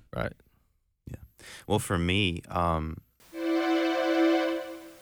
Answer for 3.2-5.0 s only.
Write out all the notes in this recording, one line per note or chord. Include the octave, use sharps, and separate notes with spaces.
E4 C5 D5 F#5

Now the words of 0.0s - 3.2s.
Right. Yeah. Well, for me, um,